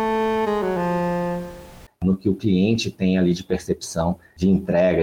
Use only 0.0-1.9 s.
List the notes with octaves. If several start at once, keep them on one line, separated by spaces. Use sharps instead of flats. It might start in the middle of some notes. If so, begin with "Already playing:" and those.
Already playing: A3
G#3
F#3
F3